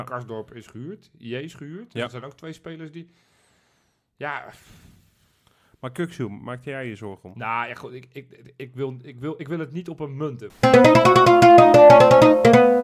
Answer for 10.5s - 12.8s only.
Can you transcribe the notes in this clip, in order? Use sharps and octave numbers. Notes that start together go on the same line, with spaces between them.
C4
B3
D#4
E4
F#4
F#4
F4
F4
D#4
D4
C#4
C4
C#4
D#4
A#3
B3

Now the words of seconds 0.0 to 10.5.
Karsdorp is gehuurd. IJ is gehuurd. Ja. Er zijn ook twee spelers die... Ja, Maar Kuksu, maakte jij je zorgen om? nou ja, goed. Ik, ik, ik, wil, ik, wil, ik wil het niet op een munten.